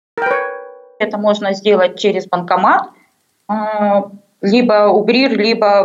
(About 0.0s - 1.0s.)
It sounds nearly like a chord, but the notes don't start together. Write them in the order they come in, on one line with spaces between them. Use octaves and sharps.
A#4 G5 B4 C#5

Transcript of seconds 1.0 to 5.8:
это можно сделать через банкомат, э, либо Убрир, либо